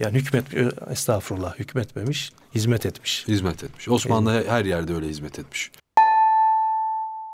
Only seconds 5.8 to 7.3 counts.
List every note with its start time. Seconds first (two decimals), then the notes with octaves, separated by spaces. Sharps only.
5.97 A5